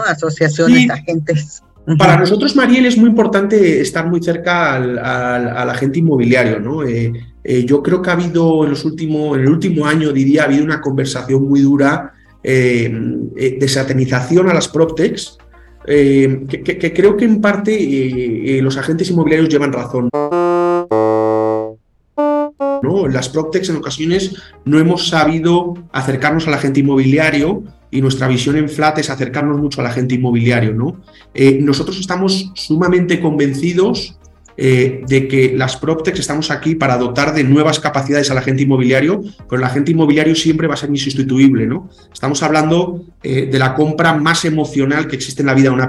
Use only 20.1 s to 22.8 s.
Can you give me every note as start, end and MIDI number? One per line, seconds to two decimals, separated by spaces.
20.14 20.26 50
20.31 20.79 53
20.91 21.69 45
22.18 22.44 62
22.60 22.76 61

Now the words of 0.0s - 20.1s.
Asociaciones, agentes. Para nosotros, Mariel, es muy importante estar muy cerca al, agente inmobiliario. ¿no? Eh, eh, yo creo que ha habido en, los últimos, en el último año, diría, ha habido una conversación muy dura eh, de satanización a las PropTechs, que, creo que en parte los agentes inmobiliarios llevan razón.